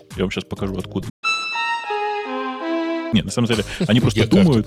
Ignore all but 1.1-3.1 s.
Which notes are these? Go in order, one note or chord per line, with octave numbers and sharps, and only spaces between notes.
E6
A#5
G#4
C4
E4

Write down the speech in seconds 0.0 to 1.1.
Я вам сейчас покажу откуда.